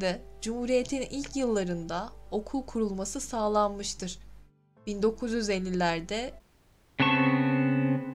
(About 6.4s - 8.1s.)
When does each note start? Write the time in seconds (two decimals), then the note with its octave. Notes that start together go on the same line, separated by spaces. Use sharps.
7.00 C#3 B3 C4 A5 C#6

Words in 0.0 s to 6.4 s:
de Cumhuriyet'in ilk yıllarında okul kurulması sağlanmıştır. 1950'lerde